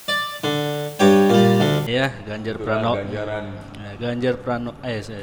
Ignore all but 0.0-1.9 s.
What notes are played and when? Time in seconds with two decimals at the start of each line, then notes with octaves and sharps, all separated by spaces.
0.08 D5
0.44 D3
0.99 G2 G4 C#5 G5
1.30 A#2 G3
1.60 D2 D3